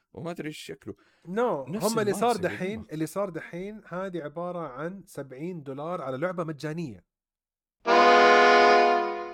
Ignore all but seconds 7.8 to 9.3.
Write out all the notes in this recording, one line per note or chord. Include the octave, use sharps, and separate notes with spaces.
G#3 B3 F4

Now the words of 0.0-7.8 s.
وما أدري إيش شكله. no no. هم اللي صار دحين اللي صار دحين هذه عبارة عن 70 دولار على لعبة مجانية.